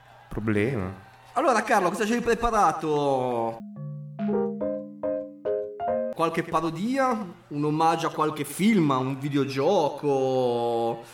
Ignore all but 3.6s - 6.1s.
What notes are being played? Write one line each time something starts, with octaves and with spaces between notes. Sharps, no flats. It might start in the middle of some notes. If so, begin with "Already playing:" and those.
Already playing: G#3
D3
G#3
G#4
G4 A#4
D4 C5 D#5
D4 C5 D#5
G#4 C5 D#5
F5
A#3 C5 D#5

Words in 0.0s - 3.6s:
problema. Allora Carlo, cosa ci hai preparato?